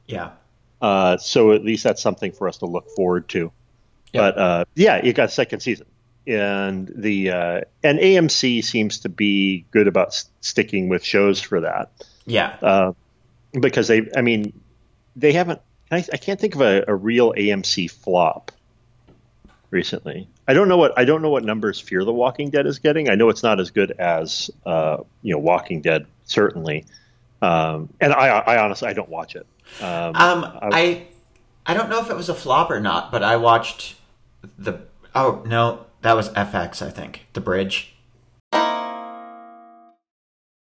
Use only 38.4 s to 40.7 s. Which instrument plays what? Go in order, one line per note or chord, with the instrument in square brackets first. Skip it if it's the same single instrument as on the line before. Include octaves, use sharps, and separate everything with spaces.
[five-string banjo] A#3 C4 D#4 E4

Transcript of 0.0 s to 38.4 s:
Yeah. Uh, so at least that's something for us to look forward to. But uh, yeah, it got second season, and the uh, and AMC seems to be good about s- sticking with shows for that. Yeah, uh, because they, I mean, they haven't. I, I can't think of a, a real AMC flop recently. I don't know what I don't know what numbers Fear the Walking Dead is getting. I know it's not as good as uh, you know Walking Dead certainly, um, and I, I honestly I don't watch it. Um, um, I I don't know if it was a flop or not, but I watched the oh no that was FX I think. The bridge.